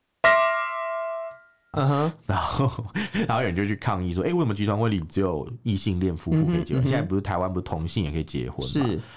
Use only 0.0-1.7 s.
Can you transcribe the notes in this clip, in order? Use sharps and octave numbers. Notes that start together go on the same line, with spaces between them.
E5 C6 D6 F6 A#6 B6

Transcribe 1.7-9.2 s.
嗯、哼然后，然后有人就去抗议说：“哎、欸，为什么集团婚礼只有异性恋夫妇可以结婚？嗯嗯、现在不是台湾不是同性也可以结婚吗？”是。